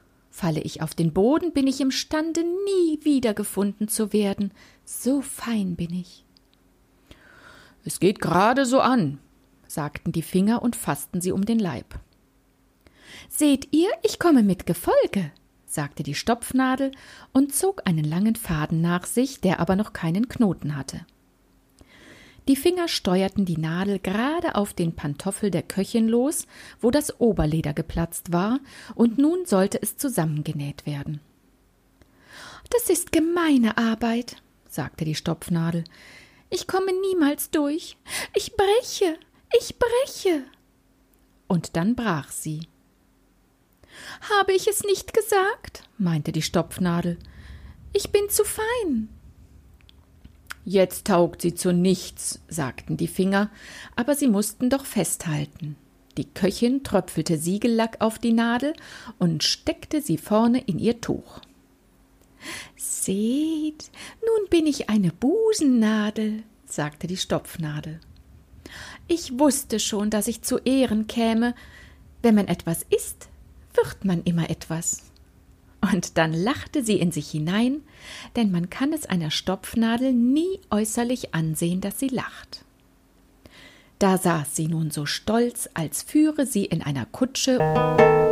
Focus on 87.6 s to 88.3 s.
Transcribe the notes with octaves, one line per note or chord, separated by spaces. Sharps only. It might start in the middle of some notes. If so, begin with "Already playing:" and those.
Already playing: D#3
B3
D#3 A4